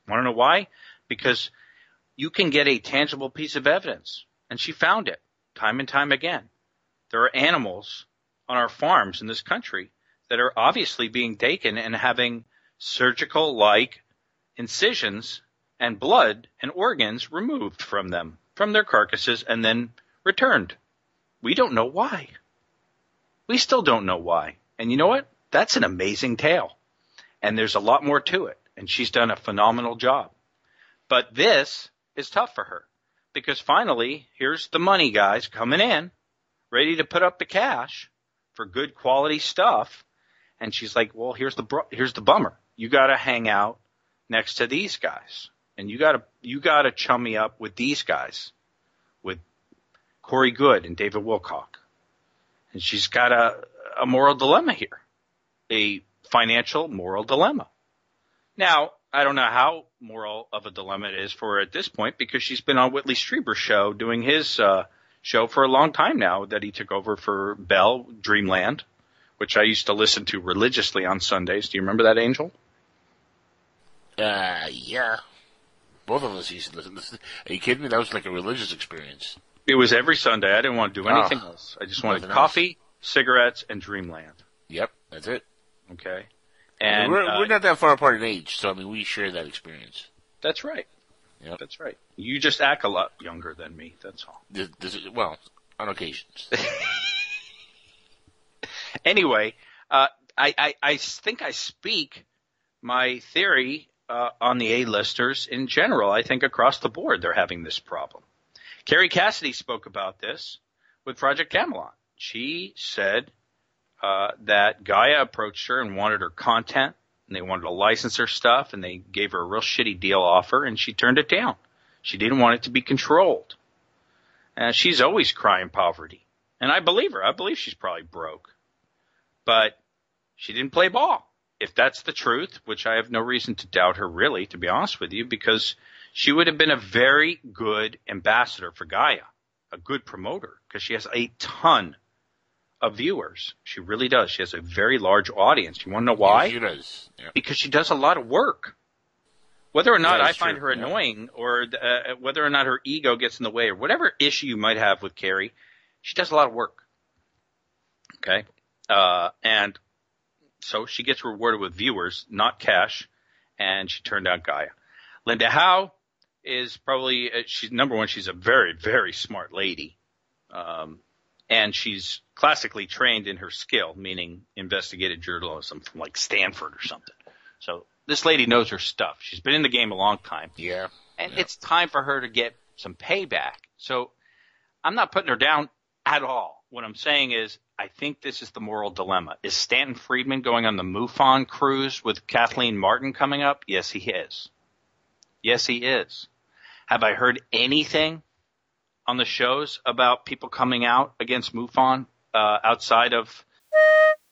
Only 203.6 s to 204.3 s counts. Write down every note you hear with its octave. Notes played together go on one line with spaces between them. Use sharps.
D#5